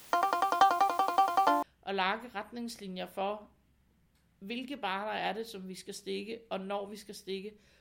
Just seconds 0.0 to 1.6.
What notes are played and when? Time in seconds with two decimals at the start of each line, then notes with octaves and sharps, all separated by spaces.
0.13 F4
0.23 G4
0.33 F4
0.42 G4
0.52 F4
0.61 G4
0.71 F4
0.81 G4
0.89 F4
0.99 G4
1.08 F4
1.18 G4
1.28 F4
1.37 G4
1.47 D4 F4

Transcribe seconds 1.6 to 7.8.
at lage retningslinjer for, hvilke barner er det, som vi skal stikke, og når vi skal stikke.